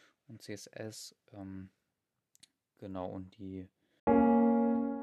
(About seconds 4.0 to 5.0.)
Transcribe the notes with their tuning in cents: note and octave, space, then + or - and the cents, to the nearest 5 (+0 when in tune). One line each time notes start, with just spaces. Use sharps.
A#3 +0 C#4 +0